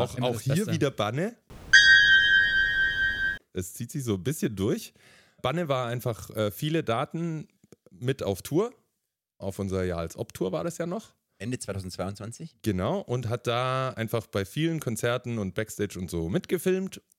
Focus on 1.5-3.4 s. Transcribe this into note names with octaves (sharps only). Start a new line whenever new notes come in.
G6 G#6 A#6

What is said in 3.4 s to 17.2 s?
Es zieht sich so ein bisschen durch. Banne war einfach äh, viele Daten mit auf Tour. Auf unserer Ja als Ob-Tour war das ja noch. Ende 2022. Genau, und hat da einfach bei vielen Konzerten und Backstage und so mitgefilmt